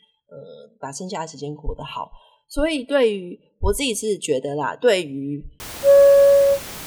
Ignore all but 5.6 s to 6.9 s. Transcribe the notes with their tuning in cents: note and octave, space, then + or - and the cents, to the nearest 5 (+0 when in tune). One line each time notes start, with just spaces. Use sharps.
C#5 +15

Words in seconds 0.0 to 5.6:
呃，把剩下的时间过得好。所以，对于我自己是觉得啦，对于